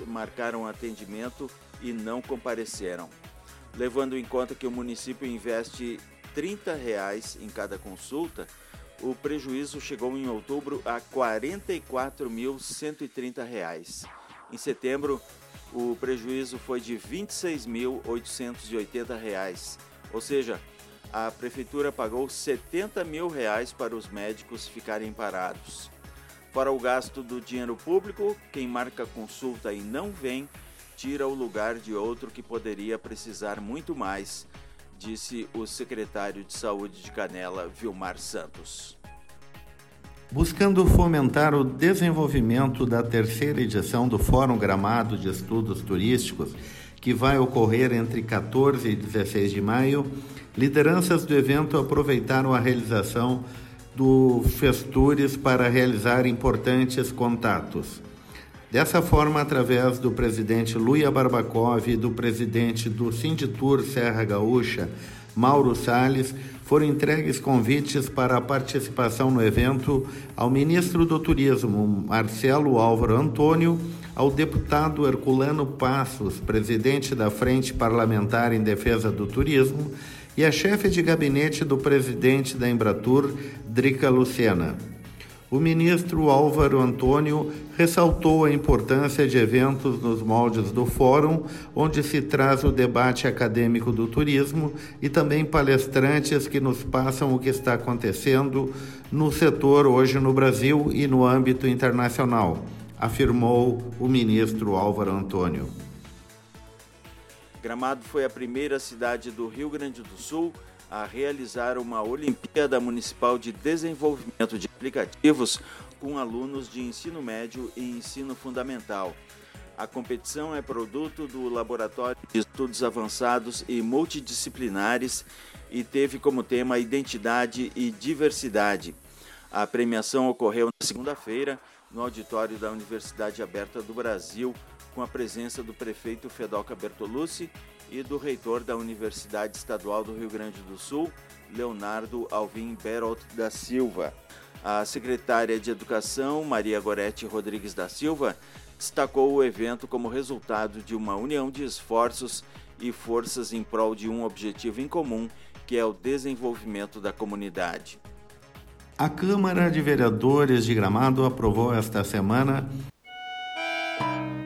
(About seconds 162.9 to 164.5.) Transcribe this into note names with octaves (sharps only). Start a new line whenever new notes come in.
F#5
E4 F5 G5
C2 D#4 B5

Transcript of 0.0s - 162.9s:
marcaram atendimento e não compareceram. Levando em conta que o município investe 30 reais em cada consulta, o prejuízo chegou em outubro a R$ 44.130. Em setembro, o prejuízo foi de R$ 26.880, ou seja, a prefeitura pagou 70 mil reais para os médicos ficarem parados. Fora o gasto do dinheiro público, quem marca consulta e não vem, tira o lugar de outro que poderia precisar muito mais, disse o secretário de Saúde de Canela, Vilmar Santos. Buscando fomentar o desenvolvimento da terceira edição do Fórum Gramado de Estudos Turísticos, que vai ocorrer entre 14 e 16 de maio, Lideranças do evento aproveitaram a realização do Festures para realizar importantes contatos. Dessa forma, através do presidente Luia Barbakov e do presidente do Sinditur Serra Gaúcha, Mauro Sales, foram entregues convites para a participação no evento ao ministro do Turismo, Marcelo Álvaro Antônio, ao deputado Herculano Passos, presidente da Frente Parlamentar em Defesa do Turismo, e a chefe de gabinete do presidente da Embratur, Drica Lucena. O ministro Álvaro Antônio ressaltou a importância de eventos nos moldes do Fórum, onde se traz o debate acadêmico do turismo e também palestrantes que nos passam o que está acontecendo no setor hoje no Brasil e no âmbito internacional, afirmou o ministro Álvaro Antônio. Gramado foi a primeira cidade do Rio Grande do Sul a realizar uma Olimpíada Municipal de Desenvolvimento de Aplicativos com alunos de ensino médio e ensino fundamental. A competição é produto do Laboratório de Estudos Avançados e Multidisciplinares e teve como tema Identidade e Diversidade. A premiação ocorreu na segunda-feira no auditório da Universidade Aberta do Brasil, com a presença do prefeito Fedoca Bertolucci e do reitor da Universidade Estadual do Rio Grande do Sul, Leonardo Alvim Berolt da Silva. A secretária de Educação, Maria Gorete Rodrigues da Silva, destacou o evento como resultado de uma união de esforços e forças em prol de um objetivo em comum, que é o desenvolvimento da comunidade. A Câmara de Vereadores de Gramado aprovou esta semana